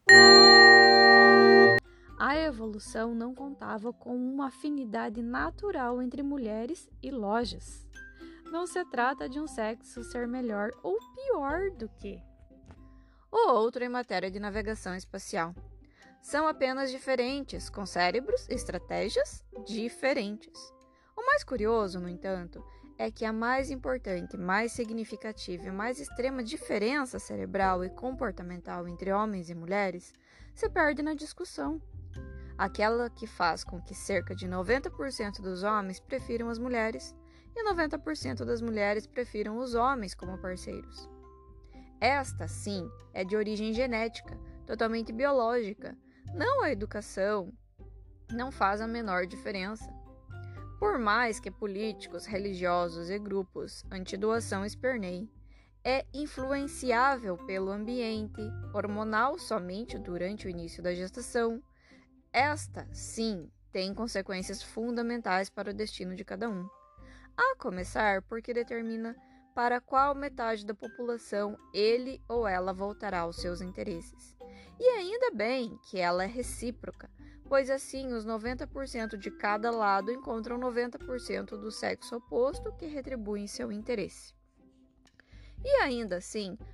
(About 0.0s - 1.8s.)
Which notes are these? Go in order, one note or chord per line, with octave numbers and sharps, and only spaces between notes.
A#2 G4 A#6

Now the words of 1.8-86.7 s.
A evolução não contava com uma afinidade natural entre mulheres e lojas. Não se trata de um sexo ser melhor ou pior do que o outro em matéria de navegação espacial são apenas diferentes, com cérebros e estratégias diferentes. O mais curioso, no entanto, é que a mais importante, mais significativa e mais extrema diferença cerebral e comportamental entre homens e mulheres se perde na discussão. Aquela que faz com que cerca de 90% dos homens prefiram as mulheres e 90% das mulheres prefiram os homens como parceiros. Esta, sim, é de origem genética, totalmente biológica, não a educação não faz a menor diferença. Por mais que políticos, religiosos e grupos anti-doação esperneiem, é influenciável pelo ambiente hormonal somente durante o início da gestação. Esta, sim, tem consequências fundamentais para o destino de cada um. A começar porque determina para qual metade da população ele ou ela voltará aos seus interesses. E ainda bem que ela é recíproca, pois assim os 90% de cada lado encontram 90% do sexo oposto que retribuem seu interesse. E ainda assim,